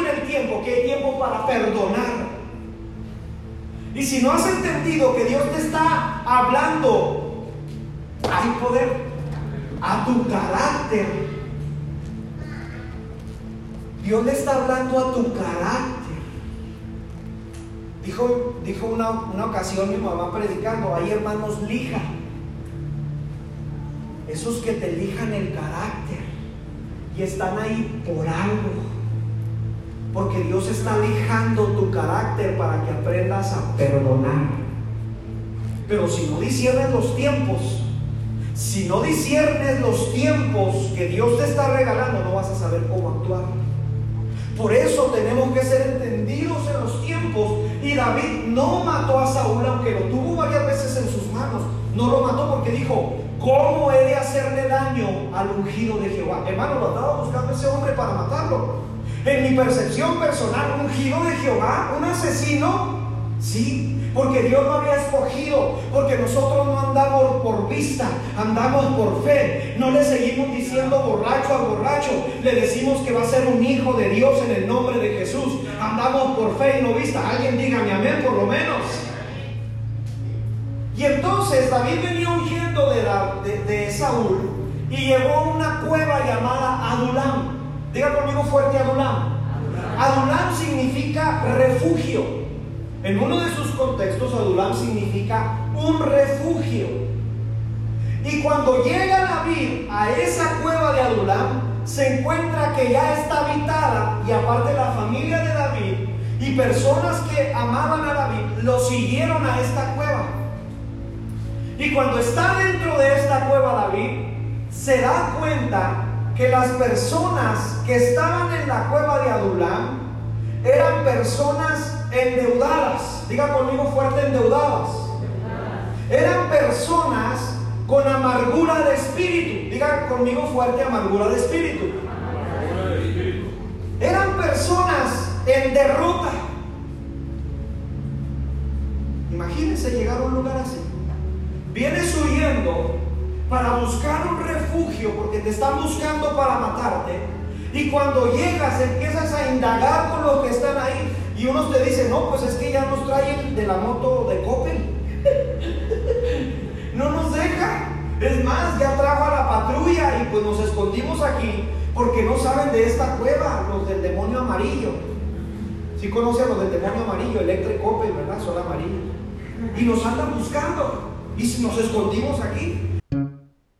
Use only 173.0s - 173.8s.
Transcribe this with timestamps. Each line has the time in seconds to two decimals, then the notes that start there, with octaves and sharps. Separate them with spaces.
173.12 C#3